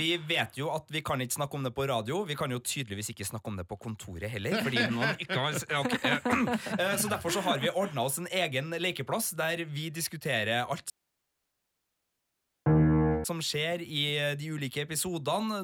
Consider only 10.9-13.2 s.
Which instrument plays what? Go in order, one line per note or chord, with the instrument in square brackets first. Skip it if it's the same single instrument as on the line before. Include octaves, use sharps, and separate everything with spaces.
[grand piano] D#2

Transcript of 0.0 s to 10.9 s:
Vi vet jo at vi kan ikke snakke om det på radio. Vi kan jo tydeligvis ikke snakke om det på kontoret heller. Fordi noen ikke har ja, ok, eh, eh, Så Derfor så har vi ordna oss en egen lekeplass der vi diskuterer alt